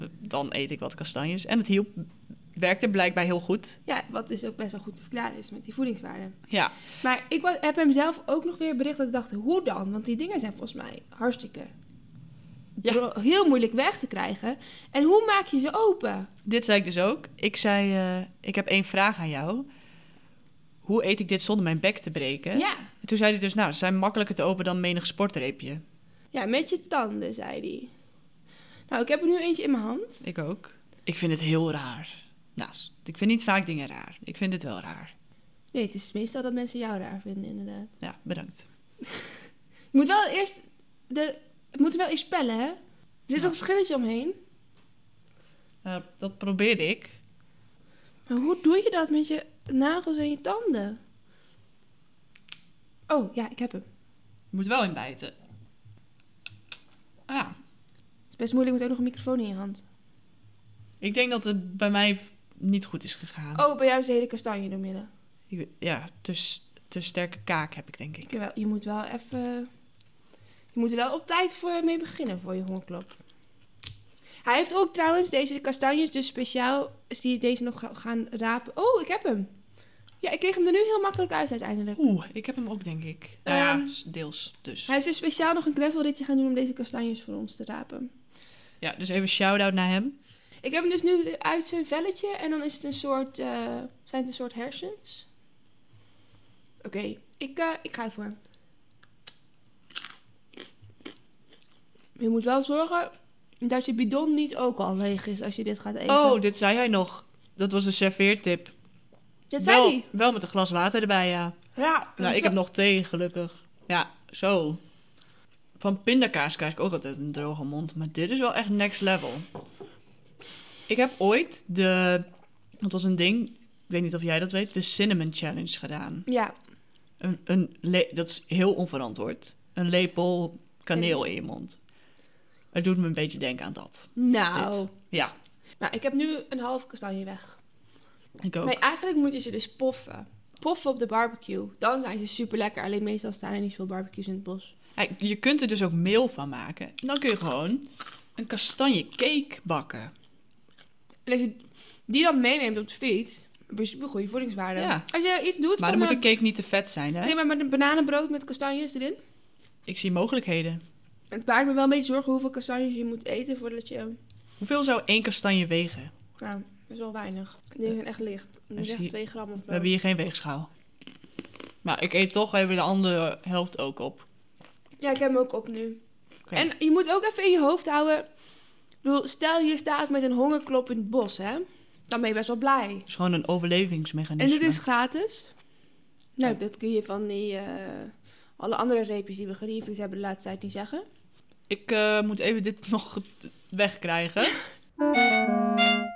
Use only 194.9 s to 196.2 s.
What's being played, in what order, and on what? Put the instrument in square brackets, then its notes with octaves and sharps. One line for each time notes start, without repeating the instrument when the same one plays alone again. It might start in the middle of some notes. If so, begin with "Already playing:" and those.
[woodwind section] D4 E4
[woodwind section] A#3 C4 [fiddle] F#5
[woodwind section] A3 B3
G#3 A#3
[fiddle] F5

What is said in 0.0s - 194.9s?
dan eet ik wat kastanjes. En het hielp, werkte blijkbaar heel goed. Ja, wat dus ook best wel goed te verklaren is met die voedingswaarden. Ja, Maar ik heb hem zelf ook nog weer bericht dat ik dacht, hoe dan? Want die dingen zijn volgens mij hartstikke Ja. heel moeilijk weg te krijgen. En hoe maak je ze open? dit zei ik dus ook. Ik zei, eh, ik heb één vraag aan jou. Hoe eet ik dit zonder mijn bek te breken? Ja. En toen zei hij dus, nou, ze zijn makkelijker te open dan menig sportreepje. ja, met je tanden, zei hij. Nou, ik heb er nu eentje in mijn hand. Ik ook. Ik vind het heel raar. Nou, ik vind niet vaak dingen raar. Ik vind het wel raar. Nee, het is meestal dat mensen jou raar vinden, inderdaad. Ja, bedankt. Je moet wel eerst de... Het moet er wel eerst spellen, hè? Er zit Ja. toch een schilletje omheen? Eh, dat probeerde ik. Maar hoe doe je dat met je nagels en je tanden? Oh, ja, ik heb hem. Je moet wel inbijten. Ah ja, Het is best moeilijk met ook nog een microfoon in je hand. ik denk dat het bij mij niet goed is gegaan. Oh, bij jou is de hele kastanje door midden. Ja, te, te sterke kaak heb ik denk ik. Je moet wel even... Je moet er wel op tijd voor mee beginnen voor je hongerklop. Hij heeft ook trouwens deze kastanjes, dus speciaal is die deze nog ga- gaan rapen. Oh, ik heb hem. Ja, ik kreeg hem er nu heel makkelijk uit uiteindelijk. Oeh, ik heb hem ook denk ik. Nou ja, Ehm, deels dus. Hij is dus speciaal nog een gravelritje gaan doen om deze kastanjes voor ons te rapen. Ja, dus even shout-out naar hem. Ik heb hem dus nu uit zijn velletje en dan is het een soort, eh, zijn het een soort hersens. Oké, ik, eh, ik ga ervoor. Je moet wel zorgen dat je bidon niet ook al leeg is als je dit gaat eten. Oh, dit zei hij nog. Dat was een serveertip. dat zei wel, hij. wel met een glas water erbij, ja. Ja, Nou, ik heb nog thee, gelukkig. Ja, zo. Van pindakaas krijg ik ook altijd een droge mond. Maar dit is wel echt next level. Ik heb ooit de... Dat was een ding. Ik weet niet of jij dat weet. De Cinnamon Challenge gedaan. Ja, Een, een dat is heel onverantwoord. Een lepel kaneel in je mond. Het doet me een beetje denken aan dat. nou. Ja, Maar ik heb nu een half kastanje weg. ik ook. Maar eigenlijk moet je ze dus poffen. Poffen op de barbecue. Dan zijn ze super lekker. Alleen meestal staan er niet veel barbecues in het bos. Ja, je kunt er dus ook meel van maken. En dan kun je gewoon een kastanje cake bakken. En als je die dan meeneemt op de fiets, heb je super goede voedingswaarde. Ja. Als je iets doet Maar dan moet de cake niet te vet zijn, hè? Nee, maar met een bananenbrood met kastanjes erin. Ik zie mogelijkheden. Het baart me wel een beetje zorgen hoeveel kastanjes je moet eten voordat je... Hoeveel zou één kastanje wegen? Nou, dat is wel weinig. Die zijn echt licht. Die En is echt zie- 2 gram of We zo. hebben hier geen weegschaal. Maar ik eet toch even de andere helft ook op. Ja, ik heb hem ook op nu. En je moet ook even in je hoofd houden... Ik bedoel, stel je staat met een hongerklop in het bos, hè. Dan ben je best wel blij. Het is gewoon een En overlevingsmechanisme. het is gratis. Nou, Ja. dat kun je van die... eh, alle andere reepjes die we gereviewd hebben de laatste tijd niet zeggen. Ik eh, moet even dit nog wegkrijgen.